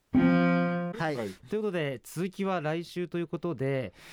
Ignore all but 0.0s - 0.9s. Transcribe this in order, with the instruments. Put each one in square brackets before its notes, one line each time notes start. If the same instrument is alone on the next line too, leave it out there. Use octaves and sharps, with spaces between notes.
[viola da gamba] F3 [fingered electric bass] C4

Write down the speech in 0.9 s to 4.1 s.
はい、はいということで続きは来週ということで